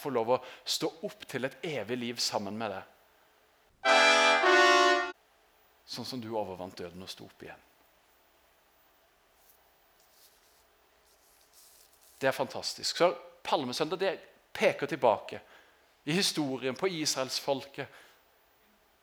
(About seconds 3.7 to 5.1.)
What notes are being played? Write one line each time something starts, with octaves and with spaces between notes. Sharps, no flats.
B3 D4 G#4 E5 G5
D4 F4 F#4